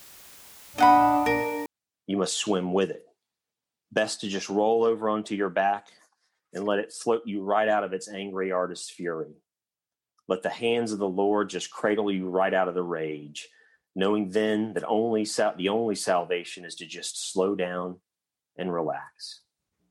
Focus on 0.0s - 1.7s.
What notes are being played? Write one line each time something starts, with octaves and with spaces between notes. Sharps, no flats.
D4 D#5 F#5 B5
A#4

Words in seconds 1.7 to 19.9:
You must swim with it. Best to just roll over onto your back and let it float you right out of its angry artist's fury. Let the hands of the Lord just cradle you right out of the rage, knowing then that only sal- the only salvation is to just slow down and relax.